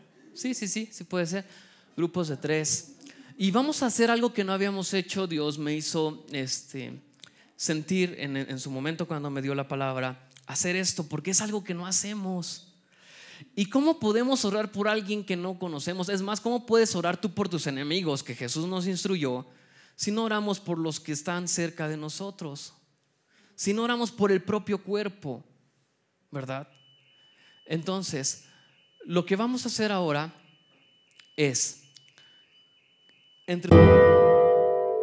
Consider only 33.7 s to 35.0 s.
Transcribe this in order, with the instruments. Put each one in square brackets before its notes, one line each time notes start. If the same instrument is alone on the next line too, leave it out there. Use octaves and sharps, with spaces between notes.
[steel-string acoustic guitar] G4 A4 B4 D#5 F5